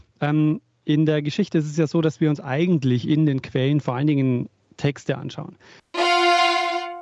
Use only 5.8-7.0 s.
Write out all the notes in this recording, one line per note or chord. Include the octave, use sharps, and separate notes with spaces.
F4 F5 F#5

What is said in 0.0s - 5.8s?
Ähm, in der Geschichte ist es ja so, dass wir uns eigentlich in den Quellen vor allen Dingen Texte anschauen.